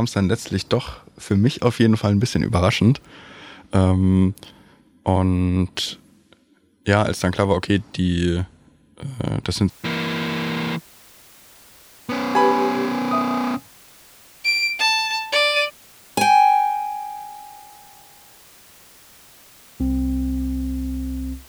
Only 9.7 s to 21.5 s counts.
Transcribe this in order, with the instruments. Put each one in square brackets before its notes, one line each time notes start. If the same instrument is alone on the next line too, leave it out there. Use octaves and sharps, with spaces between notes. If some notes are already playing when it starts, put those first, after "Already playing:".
[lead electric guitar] E3 A#3
B3 C#4
[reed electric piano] G4 B4 [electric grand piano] G#5 B5
[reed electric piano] E5 D#6
[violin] D7
A5
D5 D#7
[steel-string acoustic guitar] G5 G#5
[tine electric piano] C2 C4